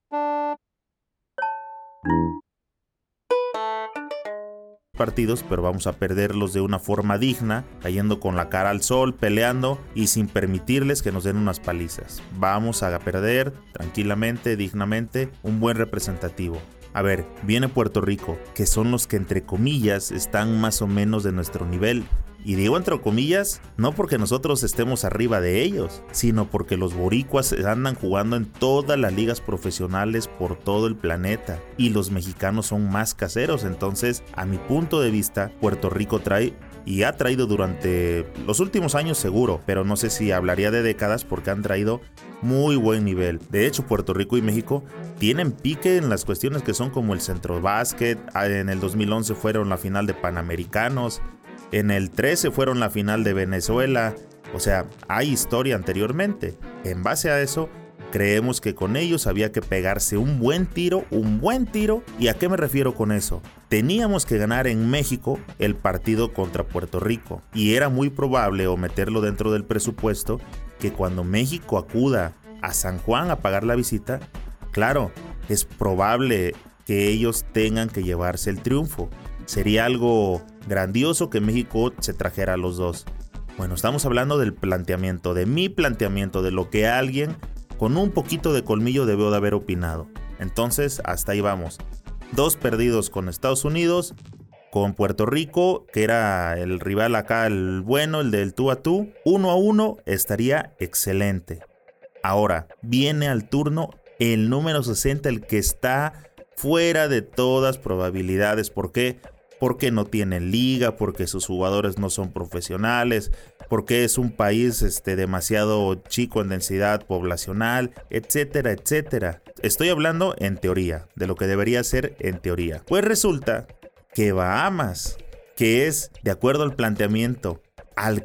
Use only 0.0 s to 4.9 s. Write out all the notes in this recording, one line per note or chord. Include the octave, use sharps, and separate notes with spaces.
D4
C#5 A5
E2 D4 E4
B4
A3
D4
D5
G#3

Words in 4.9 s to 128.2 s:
partidos, pero vamos a perderlos de una forma digna, cayendo con la cara al sol, peleando y sin permitirles que nos den unas palizas. Vamos a perder tranquilamente, dignamente, un buen representativo. A ver, viene Puerto Rico, que son los que entre comillas están más o menos de nuestro nivel. Y digo entre comillas, no porque nosotros estemos arriba de ellos, sino porque los boricuas andan jugando en todas las ligas profesionales por todo el planeta y los mexicanos son más caseros. Entonces, a mi punto de vista, Puerto Rico trae y ha traído durante los últimos años seguro, pero no sé si hablaría de décadas porque han traído muy buen nivel. De hecho, Puerto Rico y México tienen pique en las cuestiones que son como el centro básquet, ah, en el 2011 fueron la final de Panamericanos, en el 13 fueron la final de Venezuela, o sea, hay historia anteriormente. En base a eso, Creemos que con ellos había que pegarse un buen tiro, un buen tiro. ¿Y a qué me refiero con eso? Teníamos que ganar en México el partido contra Puerto Rico. Y era muy probable o meterlo dentro del presupuesto que cuando México acuda a San Juan a pagar la visita, claro, es probable que ellos tengan que llevarse el triunfo. Sería algo grandioso que México se trajera a los dos. Bueno, estamos hablando del planteamiento, de mi planteamiento, de lo que alguien con un poquito de colmillo debió de haber opinado. Entonces, hasta ahí vamos. Dos perdidos con Estados Unidos, con Puerto Rico, que era el rival acá, el bueno, el del tú a tú. Uno a uno estaría excelente. Ahora, viene al turno el número 60, el que está fuera de todas probabilidades. ¿Por qué? Porque no tienen liga, porque sus jugadores no son profesionales, porque es un país este, demasiado chico en densidad poblacional, etcétera, etcétera. Estoy hablando en teoría, de lo que debería ser en teoría. Pues resulta que Bahamas, que es, de acuerdo al planteamiento, al